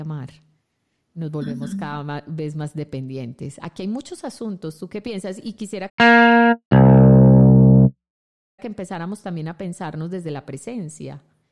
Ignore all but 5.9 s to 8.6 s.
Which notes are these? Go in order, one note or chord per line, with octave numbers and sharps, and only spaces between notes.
A#3
C2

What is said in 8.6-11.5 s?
que empezáramos también a pensarnos desde la presencia.